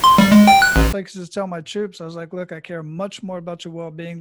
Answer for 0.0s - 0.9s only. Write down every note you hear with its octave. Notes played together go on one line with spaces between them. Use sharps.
C6
G3
G#3
G5
F#6
A1